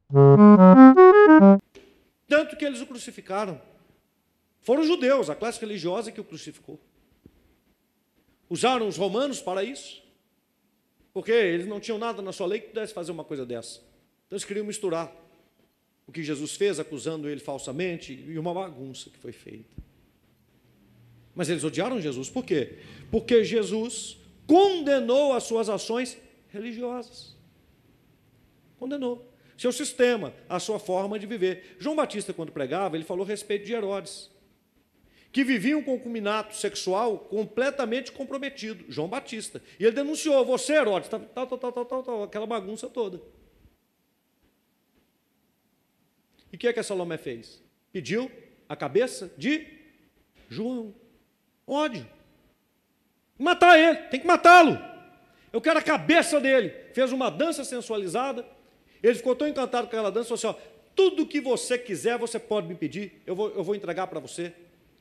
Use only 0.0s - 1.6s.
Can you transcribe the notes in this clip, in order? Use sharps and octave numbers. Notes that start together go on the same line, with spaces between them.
C#3
G#3
F#3
C4
F#4
G#4
D#4
G3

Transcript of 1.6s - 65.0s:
Tanto que eles o crucificaram. Foram os judeus, a classe religiosa que o crucificou. Usaram os romanos para isso? Porque eles não tinham nada na sua lei que pudesse fazer uma coisa dessa. Então eles queriam misturar o que Jesus fez, acusando ele falsamente, e uma bagunça que foi feita. Mas eles odiaram Jesus, por quê? Porque Jesus condenou as suas ações religiosas. Condenou. Seu sistema, a sua forma de viver. João Batista, quando pregava, ele falou a respeito de Herodes, que vivia um concubinato sexual completamente comprometido. João Batista. E ele denunciou: você, Herodes, tal, tal, tal, tal, tal, aquela bagunça toda. E o que é que a Salomé fez? Pediu a cabeça de João. Ódio. Matar ele, tem que matá-lo. Eu quero a cabeça dele. Fez uma dança sensualizada. Ele ficou tão encantado com aquela dança, falou assim: ó, tudo que você quiser, você pode me pedir, eu vou, eu vou entregar para você.